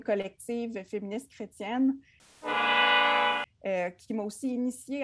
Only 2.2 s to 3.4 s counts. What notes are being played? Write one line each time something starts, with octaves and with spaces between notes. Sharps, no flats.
G#2 D3 A#3 D4 G#4 B4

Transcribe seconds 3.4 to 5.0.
euh, qui m'a aussi initiée